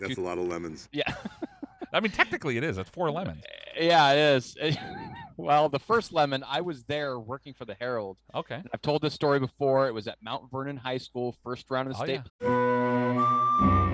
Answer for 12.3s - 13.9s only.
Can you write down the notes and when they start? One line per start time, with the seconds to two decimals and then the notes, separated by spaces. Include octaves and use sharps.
12.42 B2 B4
13.16 D6
13.58 C2 F#2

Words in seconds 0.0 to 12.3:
that's two- a lot of lemons. Yeah, I mean, technically it is. It's four lemons. yeah, it is. well, the first lemon, I was there working for the Herald. Okay. I've told this story before. It was at Mount Vernon High School, first round of the Oh, state yeah.